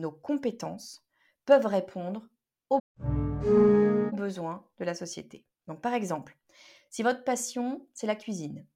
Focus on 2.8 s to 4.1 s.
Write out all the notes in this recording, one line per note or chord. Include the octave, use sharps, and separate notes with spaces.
B1 G#2 D3
D3 G#3 A#3 G#4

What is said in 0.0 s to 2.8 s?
nos compétences peuvent répondre aux